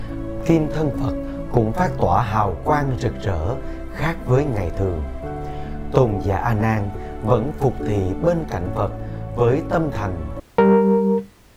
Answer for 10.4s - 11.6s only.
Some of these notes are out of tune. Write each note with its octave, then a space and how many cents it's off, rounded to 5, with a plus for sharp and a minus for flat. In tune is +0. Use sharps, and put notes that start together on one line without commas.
G3 +0 A#4 +0